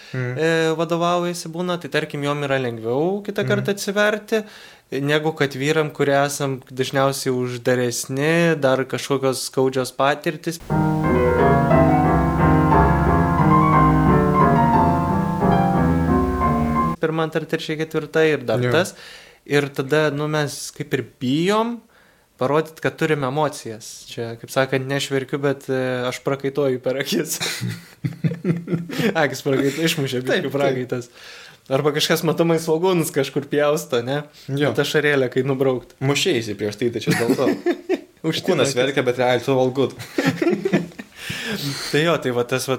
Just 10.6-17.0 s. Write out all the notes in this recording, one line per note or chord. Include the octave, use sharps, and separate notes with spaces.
G2 D#3 A#4
E2 B2 C5
B4
A#4
D#2 C#3 E3
F2 C3 D#3 E5
F#5
C#2 C3 E3
F2 C3 D#3
C#2 C#3 E3 A5
F2 C#3 E3
G2 D#3 B5
C6
C#6
C2 C3 D#3 C6
F#2 D3
C6
D#2 C#3 E3 B5
A#5
F2 C#3 E3 A5
G2 E3
F#2 C#3 E3 G#5
G5
E2 C3 E3
C2 B2
D#2 D3 C6
E3 C6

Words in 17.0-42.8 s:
pirmą, antrą, trečią, ketvirtą ir dar Jo. tas. Ir tada, nu, mes kaip ir bijom parodyti, kad turime emocijas. Čia, kaip sakant, nešverkiu, bet e, aš prakaituoju per akis. Akis prakaituoju, išmušė, Taip, kaip prakaitas. Arba kažkas matomai svagūnus kažkur pjausto, ne? Jo. Ta šarėlė, kai nubraukt. Mušėjai prieš tai, čia dėl to. Užtikrinai. Kūnas verkia, bet realiai tu valgut. Tai jo, tai va tas, va,